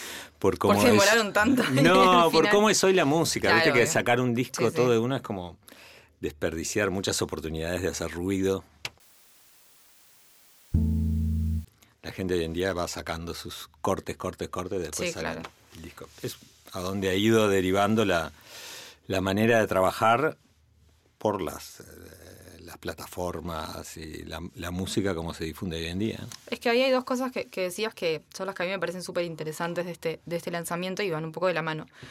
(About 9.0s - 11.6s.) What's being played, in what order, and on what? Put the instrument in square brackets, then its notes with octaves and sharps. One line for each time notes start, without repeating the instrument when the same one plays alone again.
[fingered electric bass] E2 A3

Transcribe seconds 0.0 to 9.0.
por cómo porque demoraron tanto. No, por cómo es hoy la música, viste que sacar un disco todo de una es como desperdiciar muchas oportunidades de hacer ruido.